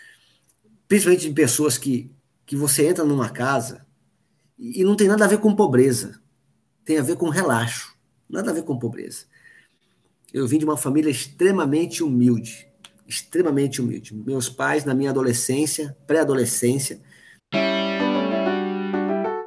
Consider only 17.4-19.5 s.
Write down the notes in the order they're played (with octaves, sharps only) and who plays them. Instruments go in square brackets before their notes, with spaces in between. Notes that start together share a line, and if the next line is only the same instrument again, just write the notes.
[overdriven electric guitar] G3 [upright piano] C#4 E4
[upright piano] B3 D4
A3 C#4
C#4 E4
D4 F#4
D4 F#4
E4 G4
F#4 A4